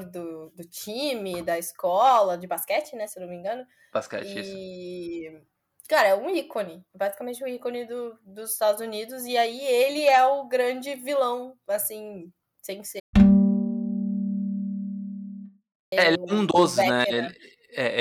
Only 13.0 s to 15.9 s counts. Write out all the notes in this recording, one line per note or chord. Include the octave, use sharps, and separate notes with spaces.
G3 A#3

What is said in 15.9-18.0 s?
É, ele é um dos, né? Ele, é,